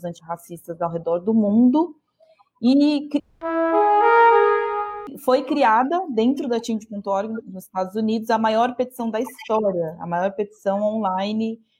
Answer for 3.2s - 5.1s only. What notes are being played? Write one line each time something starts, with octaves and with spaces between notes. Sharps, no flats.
E4
G#4
A#4
G#4